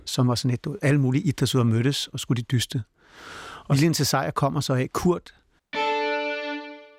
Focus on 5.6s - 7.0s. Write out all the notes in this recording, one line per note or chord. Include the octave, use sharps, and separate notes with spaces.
D4 A4